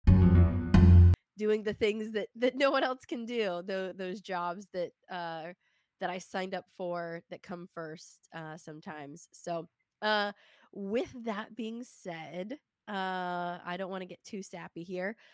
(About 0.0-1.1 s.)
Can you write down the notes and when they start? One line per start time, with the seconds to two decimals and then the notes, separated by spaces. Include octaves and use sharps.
0.07 F#2
0.21 F2
0.35 E2
0.74 F2